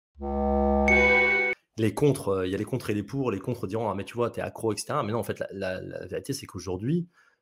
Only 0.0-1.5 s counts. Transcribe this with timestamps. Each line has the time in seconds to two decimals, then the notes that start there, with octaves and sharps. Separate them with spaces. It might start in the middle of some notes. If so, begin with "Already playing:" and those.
0.18 C#2
0.88 F#4 G4 B4 C#7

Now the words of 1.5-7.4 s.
les contre, il y a les contre et les pour. Les contre diront ah mais tu vois, t'es accro, etc. Mais non, en fait, la, la vérité, c'est qu'aujourd'hui, euh,